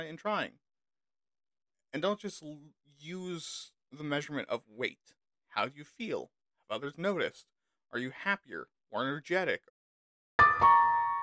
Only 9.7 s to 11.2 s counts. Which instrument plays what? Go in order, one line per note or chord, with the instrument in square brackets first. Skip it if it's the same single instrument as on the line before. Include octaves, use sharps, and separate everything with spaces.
[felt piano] D6 D#6 A6
A#5 C#6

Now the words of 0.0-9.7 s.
it and trying. And don't just l- use the measurement of weight. How do you feel? Have others noticed? Are you happier, more energetic?